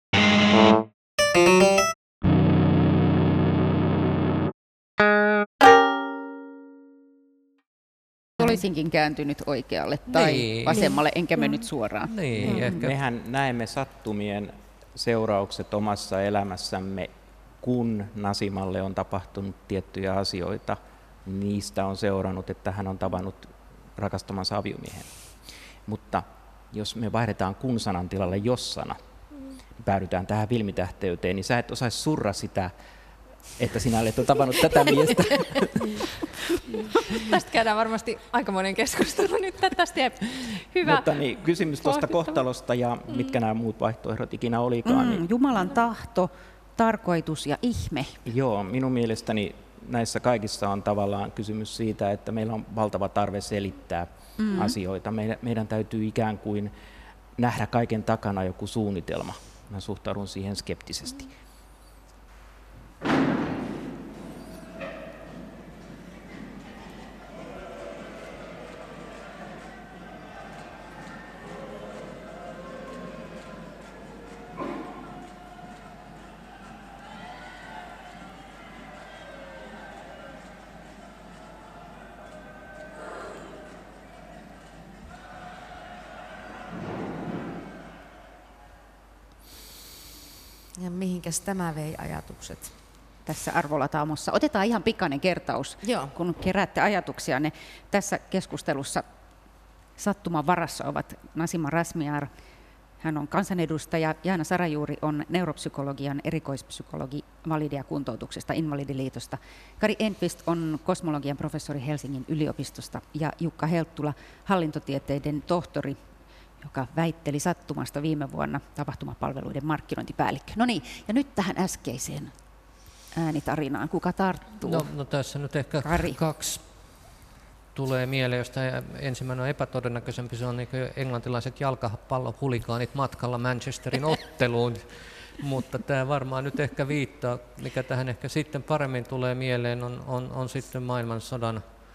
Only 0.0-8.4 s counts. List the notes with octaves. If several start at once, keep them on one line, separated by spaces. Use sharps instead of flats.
G2 G#3
A2
D5
F3
F#3
G3
E5
F#2 C3 D#3
G#3
C#4 G4 A#4